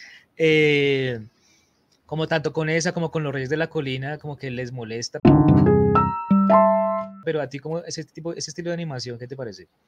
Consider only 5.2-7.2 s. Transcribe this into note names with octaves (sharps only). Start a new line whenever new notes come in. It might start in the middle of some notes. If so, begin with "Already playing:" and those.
G#1 C#2 D3 D#3
E2 G2 C3
G#4
A#5 E6
G3
E5 A5 C6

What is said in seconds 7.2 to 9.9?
pero a ti como ese tipo, ese estilo de animación, ¿qué te parece?